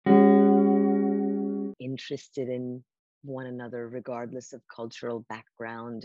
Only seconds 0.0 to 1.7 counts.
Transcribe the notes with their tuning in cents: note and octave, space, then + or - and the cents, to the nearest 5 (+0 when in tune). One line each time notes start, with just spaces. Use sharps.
G#3 -35 C#4 +0 F#4 +20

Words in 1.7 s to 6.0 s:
interested in one another, regardless of cultural background